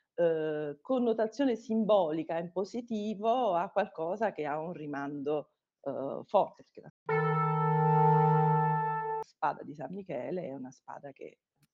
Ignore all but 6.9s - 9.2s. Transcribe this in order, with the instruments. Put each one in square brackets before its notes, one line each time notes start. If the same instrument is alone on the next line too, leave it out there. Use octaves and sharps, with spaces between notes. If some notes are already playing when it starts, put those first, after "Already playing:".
[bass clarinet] D#3 [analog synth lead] A4